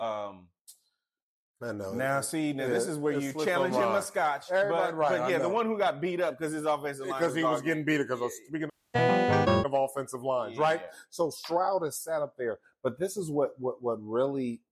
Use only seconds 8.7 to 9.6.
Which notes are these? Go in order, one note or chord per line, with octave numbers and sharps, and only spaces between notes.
B2 E3 B3
F3 G3
G#2 D#3 G4
F2 A2 G3 C#5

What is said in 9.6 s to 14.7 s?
of offensive lines, Yeah. right? So Stroud is sat up there, but this is what what what really